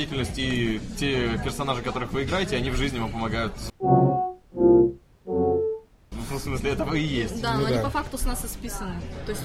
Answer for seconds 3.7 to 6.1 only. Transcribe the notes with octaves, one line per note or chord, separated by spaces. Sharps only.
C#2 C3 F#3 F#4
C2 A#2 F3
F2 C#3 F#3 A4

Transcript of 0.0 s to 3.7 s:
деятельность и те персонажи, которых вы играете, они в жизни вам помогают.